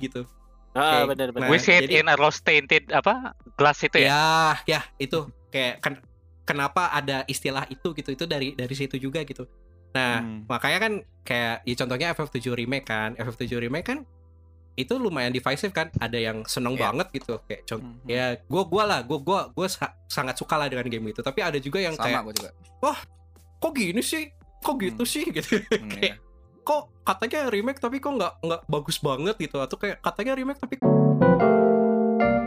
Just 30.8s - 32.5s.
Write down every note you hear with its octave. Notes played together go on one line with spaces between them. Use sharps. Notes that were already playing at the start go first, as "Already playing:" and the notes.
D3 F#3 A3 B3
B1 F3 C4 B4
A3 G4 A#4 F5
C2 A#3 D5 F5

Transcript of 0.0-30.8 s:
gitu. Ah Oke. benar benar Nah, We see it jadi- in a rose tainted apa glass itu ya? Ya, ya itu kayak ken- kenapa ada istilah itu gitu itu dari dari situ juga gitu. Nah, Hmm. makanya kan kayak ya contohnya FF7 remake kan. FF7 remake kan itu lumayan divisive kan. Ada yang seneng Iya. banget gitu kayak contoh Hmm. ya gua gua lah gua gua gua sa- sangat suka lah dengan game itu tapi ada juga yang sama kayak gue juga. kok gini sih kok gitu Hmm. sih gitu Hmm, Kayak, kok katanya remake tapi kok nggak nggak bagus banget gitu atau kayak katanya remake tapi